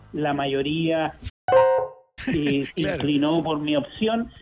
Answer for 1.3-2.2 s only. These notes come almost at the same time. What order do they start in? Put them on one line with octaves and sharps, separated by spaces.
F#5 C5 A#5